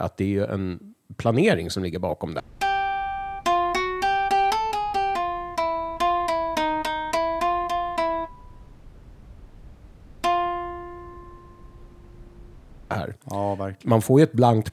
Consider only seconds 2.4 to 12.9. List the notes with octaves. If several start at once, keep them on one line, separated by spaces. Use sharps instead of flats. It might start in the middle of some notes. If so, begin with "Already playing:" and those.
G4
F4
F#4
G4
G4
A4
G#4
G4
F4
E4
F4
E4
D#4
D#4
E4
F4
F4
E4
F4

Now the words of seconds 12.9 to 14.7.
här. Ja, verkligen. Man får ju ett blankt